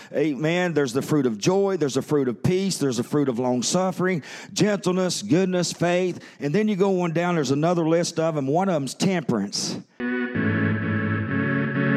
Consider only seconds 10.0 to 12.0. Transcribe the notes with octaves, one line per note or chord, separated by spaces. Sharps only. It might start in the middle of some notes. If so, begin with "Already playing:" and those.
Already playing: B3 F#4
G#2 E3 A3 C#4
G#2 E3 A3 C#4
C#3 F#3 A3 C#4
C#3 F#3 A3 C#4